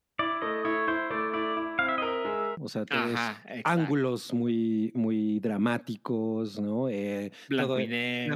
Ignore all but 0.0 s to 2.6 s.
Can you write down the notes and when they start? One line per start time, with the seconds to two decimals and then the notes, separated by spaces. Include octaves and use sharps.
0.19 E4 D5
0.42 A3 D#5
0.65 E4 C#5
0.87 E4 C5
1.11 A3 D5
1.34 E4 D5
1.57 E4
1.79 C4 F5
1.88 E5
1.98 D#5
2.02 A#4
2.07 E5
2.25 G#3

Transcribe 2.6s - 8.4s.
O sea, Ajá, ángulos muy, muy dramáticos, ¿no? Eh, Blanco todo- y negro.